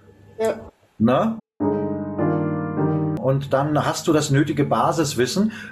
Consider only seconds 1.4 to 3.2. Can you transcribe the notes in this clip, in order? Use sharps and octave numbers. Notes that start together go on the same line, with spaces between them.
G2 D3 G#3 D#4
G2 D#3 A#3 D4 F4
G2 D#3 G3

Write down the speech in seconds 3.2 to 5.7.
Und dann hast du das nötige Basiswissen.